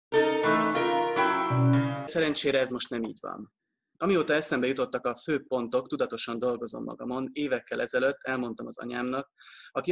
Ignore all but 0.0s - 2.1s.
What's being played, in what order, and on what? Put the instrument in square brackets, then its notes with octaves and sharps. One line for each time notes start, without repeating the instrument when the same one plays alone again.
[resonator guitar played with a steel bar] D#4 A4 A#4
E3 A3 D#4
F4 A#4
F#3 E4 G5
[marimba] B2 C#4 D5
[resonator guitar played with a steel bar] C#3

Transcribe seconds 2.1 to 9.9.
szerencsére ez most nem így van. Amióta eszembe jutottak a fő pontok, tudatosan dolgozom magamon. Évekkel ezelőtt elmondtam az anyámnak, aki